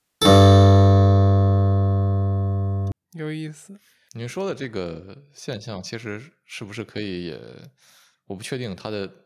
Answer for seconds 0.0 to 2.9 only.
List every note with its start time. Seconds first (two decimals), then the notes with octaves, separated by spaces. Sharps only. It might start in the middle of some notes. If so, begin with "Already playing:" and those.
0.22 G2 A4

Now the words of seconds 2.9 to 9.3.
有意思。您说的这个现象，其实是不是可以也？我不确定它的